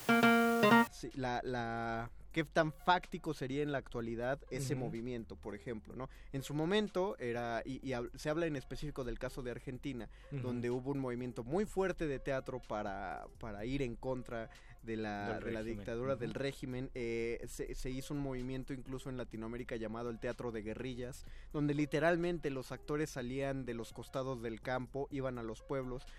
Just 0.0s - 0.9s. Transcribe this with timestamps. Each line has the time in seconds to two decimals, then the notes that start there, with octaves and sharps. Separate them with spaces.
0.09 A#3
0.23 A#3
0.63 G#3
0.71 A#3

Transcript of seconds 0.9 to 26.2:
la qué tan fáctico sería en la actualidad ese Ujú. movimiento, por ejemplo, ¿no? En su momento era, y, y hab- se habla en específico del caso de Argentina, Ujú. donde hubo un movimiento muy fuerte de teatro para, para ir en contra de la, de la dictadura Ujú. del régimen. Eh, se, se hizo un movimiento incluso en Latinoamérica llamado el teatro de guerrillas, donde literalmente los actores salían de los costados del campo, iban a los pueblos,